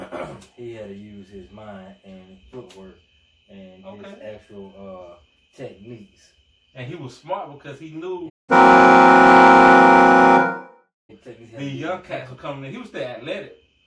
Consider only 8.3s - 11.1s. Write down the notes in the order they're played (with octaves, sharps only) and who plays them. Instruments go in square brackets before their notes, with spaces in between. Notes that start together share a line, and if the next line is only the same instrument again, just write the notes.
[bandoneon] E3 F#3 A#3 C4 A#4 B4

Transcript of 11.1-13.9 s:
His techniques had the young cats were coming in. He was still athletic,